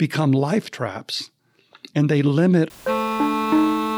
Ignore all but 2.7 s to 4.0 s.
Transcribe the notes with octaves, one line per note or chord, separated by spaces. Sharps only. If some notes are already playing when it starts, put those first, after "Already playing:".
A3 C5
D4
D#4